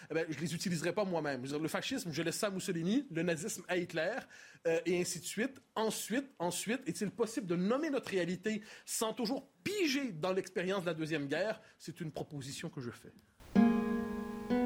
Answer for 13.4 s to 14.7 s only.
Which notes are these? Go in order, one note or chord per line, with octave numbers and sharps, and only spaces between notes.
G#3 A#3
B3